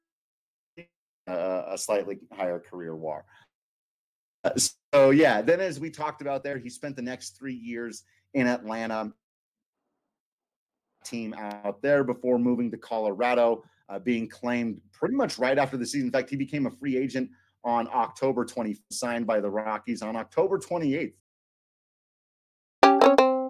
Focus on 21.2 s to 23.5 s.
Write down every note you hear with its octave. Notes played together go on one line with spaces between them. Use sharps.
C#4 G4
C4 C#4 C#5
C4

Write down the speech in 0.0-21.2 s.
uh, a slightly higher career WAR. Uh, so yeah, then as we talked about there, he spent the next three years in Atlanta team out there before moving to Colorado, uh, being claimed pretty much right after the season. In fact, he became a free agent on October 20, signed by the Rockies on October 28th.